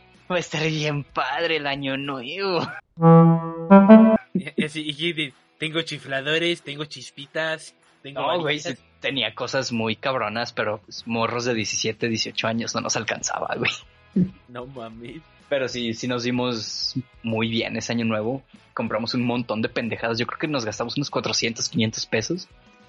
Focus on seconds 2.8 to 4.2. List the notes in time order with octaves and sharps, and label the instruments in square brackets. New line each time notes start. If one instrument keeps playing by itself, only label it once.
[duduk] E3
G3
A3